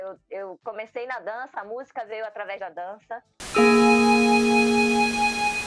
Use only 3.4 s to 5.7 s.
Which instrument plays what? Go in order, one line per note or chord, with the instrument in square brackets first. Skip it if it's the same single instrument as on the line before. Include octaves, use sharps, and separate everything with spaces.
[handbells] A#3 G#4 E6 [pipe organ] G#5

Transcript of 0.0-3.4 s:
Eu, eu comecei na dança, a música veio através da dança,